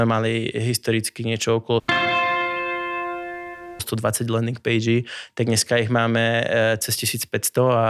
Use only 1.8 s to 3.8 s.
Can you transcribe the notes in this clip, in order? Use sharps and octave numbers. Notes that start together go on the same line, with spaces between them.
F4 C5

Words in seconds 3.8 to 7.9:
120 landing page, tak dneska ich máme e, cez 1500 a